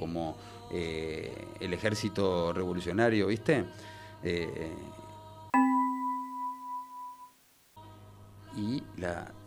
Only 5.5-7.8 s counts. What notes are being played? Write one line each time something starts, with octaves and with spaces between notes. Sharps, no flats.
C4 B5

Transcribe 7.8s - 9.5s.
y la